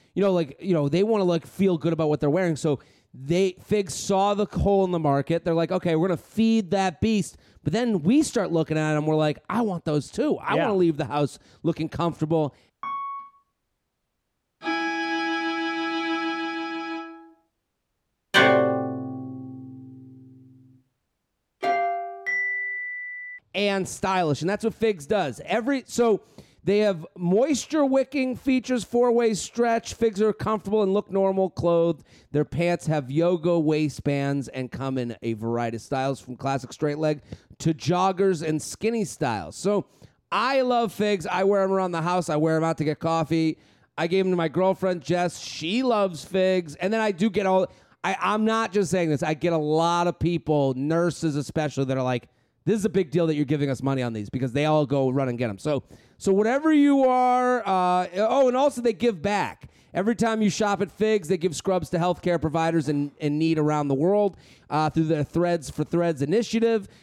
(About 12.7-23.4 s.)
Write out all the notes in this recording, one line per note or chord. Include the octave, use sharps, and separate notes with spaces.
C#6
E4 G#5
A2 C3 F#4 G4 C5 D5
G4 F5
B6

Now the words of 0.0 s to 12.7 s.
you know like you know they want to look feel good about what they're wearing. So they Figs saw the hole in the market. They're like, okay, we're gonna feed that beast. But then we start looking at them. We're like, I want those too. I Yeah. want to leave the house looking comfortable